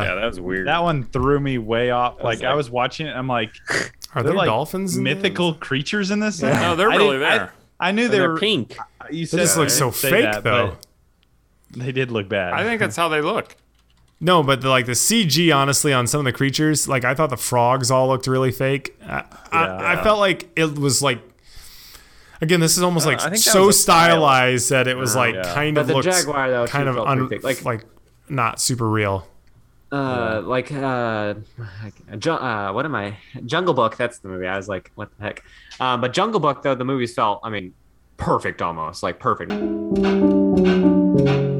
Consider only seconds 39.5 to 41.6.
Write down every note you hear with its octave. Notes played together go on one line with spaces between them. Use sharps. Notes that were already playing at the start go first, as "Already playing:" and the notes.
Already playing: G#3
E4
G3
D4
F#3
D4
C#3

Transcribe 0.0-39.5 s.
Yeah, that was weird. That one threw me way off. was Like I was watching it, I'm like, Are there like dolphins? in mythical creatures in this. thing? No, they're really didn't- I- I, knew they were pink. You They said just that. look so fake that, though. They did look bad. I think that's how they look. No, but the, like the CG, honestly, on some of the creatures, like I thought the frogs all looked really fake. I, I, I felt like it was like, again, this is almost Uh, like I think that so was style. stylized that it was like yeah. kind But of the looks jaguar, though, kind of un, pretty like, like not super real. Uh, like uh, Ju- uh, what am I? Jungle Book. That's the movie. I was like, what the heck? Um, but Jungle Book, though, the movies felt, I mean, perfect almost, like perfect.